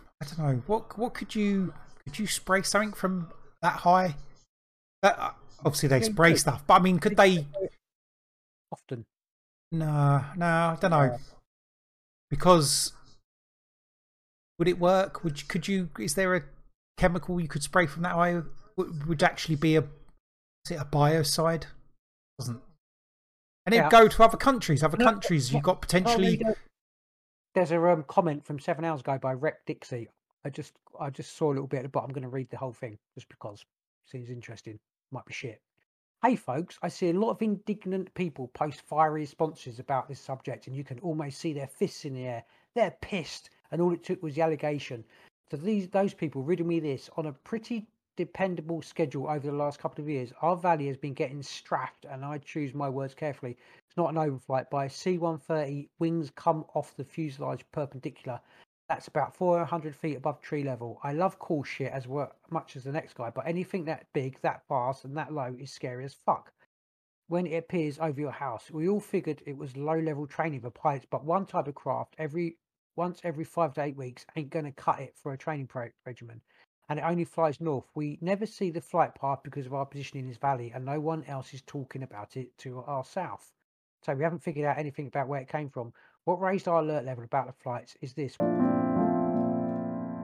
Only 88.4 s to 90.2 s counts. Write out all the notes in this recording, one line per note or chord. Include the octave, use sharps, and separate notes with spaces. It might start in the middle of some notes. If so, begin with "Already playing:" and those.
Already playing: A#2 F3 A3 D4 E4
A#2 C4
F3 A3
A#2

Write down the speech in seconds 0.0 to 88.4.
I don't know. What what could you could you spray something from that high? Uh, obviously, they spray stuff, but I mean, could they? Often. No, no, I don't know. Because would it work? Would you, could you? Is there a chemical you could spray from that high? Would, would actually be a is it a biocide? Doesn't. And it Yeah. go to other countries. Other No, countries, you no, got Oh, potentially. there. There's a um, comment from seven hours ago by Rec Dixie. I just I just saw a little bit at the bottom. I'm going to read the whole thing just because seems interesting. Might be shit. Hey folks, I see a lot of indignant people post fiery responses about this subject, and you can almost see their fists in the air. They're pissed, and all it took was the allegation. So these those people riddle me this on a pretty dependable schedule over the last couple of years. Our valley has been getting strapped, and I choose my words carefully. It's not an overflight by a C-130. Wings come off the fuselage perpendicular. That's about 400 feet above tree level. I love cool shit as much as the next guy, but anything that big, that fast, and that low is scary as fuck. When it appears over your house, we all figured it was low-level training for pilots, but one type of craft every once every five to eight weeks ain't going to cut it for a training pro- regimen. And it only flies north. We never see the flight path because of our position in this valley, and no one else is talking about it to our south. So we haven't figured out anything about where it came from. What raised our alert level about the flights is this.